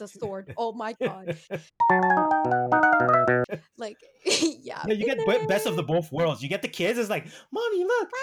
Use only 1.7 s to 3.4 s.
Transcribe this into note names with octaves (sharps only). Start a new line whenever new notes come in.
A#5
F#3 A5
A5
G#5
D#4
G5
B2
F#5
D#4 F#5
F#5
F5
B2
D#5
E5
B2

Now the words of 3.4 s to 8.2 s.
like yeah Yeah, you get be- best of the both worlds. You get the kids, it's like, mommy, look.